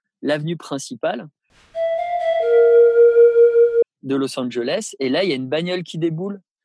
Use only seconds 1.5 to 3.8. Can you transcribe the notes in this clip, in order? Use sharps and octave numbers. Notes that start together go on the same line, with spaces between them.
E5
F5
E5
A#4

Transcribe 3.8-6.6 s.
de Los Angeles, et là, il y a une bagnole qui déboule,